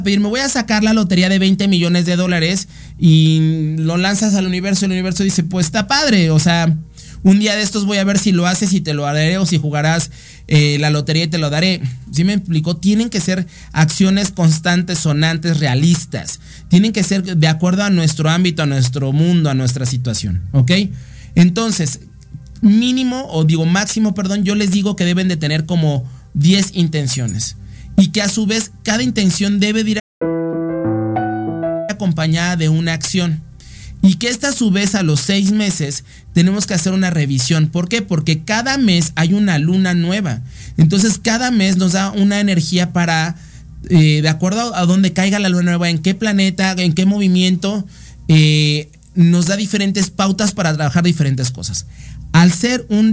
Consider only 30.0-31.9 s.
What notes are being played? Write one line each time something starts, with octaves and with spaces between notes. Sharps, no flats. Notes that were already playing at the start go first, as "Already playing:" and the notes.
E3 B4
E3
C5
A2
A2 F#5
E3
E5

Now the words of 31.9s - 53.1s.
acompañada de una acción. Y que esta a su vez a los seis meses tenemos que hacer una revisión. ¿Por qué? Porque cada mes hay una luna nueva. Entonces cada mes nos da una energía para, eh, de acuerdo a dónde caiga la luna nueva, en qué planeta, en qué movimiento, eh, nos da diferentes pautas para trabajar diferentes cosas. Al ser un